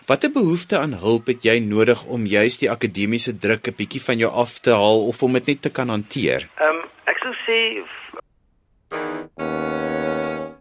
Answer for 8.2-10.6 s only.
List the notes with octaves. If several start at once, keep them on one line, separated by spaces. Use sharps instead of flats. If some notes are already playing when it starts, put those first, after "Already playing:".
E2 D#3
D#2 B3 C#4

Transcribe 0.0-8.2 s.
Watter behoefte aan hulp het jy nodig om juist die akademiese druk 'n bietjie van jou af te haal of om dit net te kan hanteer? Ehm um, ek sou sê